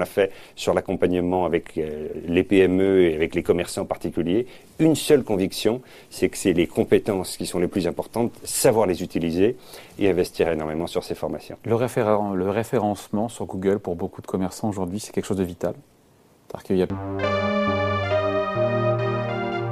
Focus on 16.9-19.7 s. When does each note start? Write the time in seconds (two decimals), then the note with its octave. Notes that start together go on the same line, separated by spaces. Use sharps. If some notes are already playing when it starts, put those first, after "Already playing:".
Already playing: G2
17.19 C5
17.23 G#3 D5
17.67 G2
18.03 F5
18.11 G3 D#5
18.55 A#2
18.99 G3 D#5
19.29 F5
19.43 A#2
19.52 F5